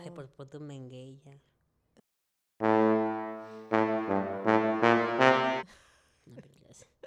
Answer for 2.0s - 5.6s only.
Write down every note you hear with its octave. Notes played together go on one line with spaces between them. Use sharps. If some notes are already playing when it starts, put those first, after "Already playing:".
A2
A2
G2
A2
A#2
C3